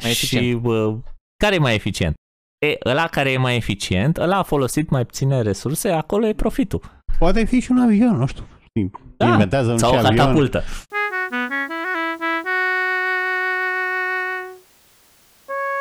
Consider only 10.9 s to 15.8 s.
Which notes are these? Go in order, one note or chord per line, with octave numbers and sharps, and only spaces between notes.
G#4
F#4
B3
C#4
E4
F#4
E4
E4
F#4
C#5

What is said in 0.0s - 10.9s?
și eficient. Uh, care e mai eficient? E, ăla care e mai eficient, ăla a folosit mai puține resurse, acolo e profitul. Poate fi și un avion, nu știu. știi, Da, Inventează un Sau și o avion. catapultă.